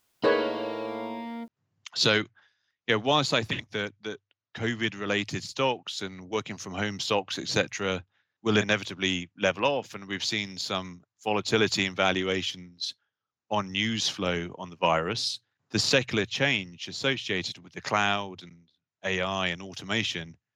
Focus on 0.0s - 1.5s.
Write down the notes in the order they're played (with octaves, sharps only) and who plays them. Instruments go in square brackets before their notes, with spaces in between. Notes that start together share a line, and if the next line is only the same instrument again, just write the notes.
[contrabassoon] A2 [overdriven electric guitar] A#3 [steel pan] D#4 B4 C#5 [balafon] G#4 A#4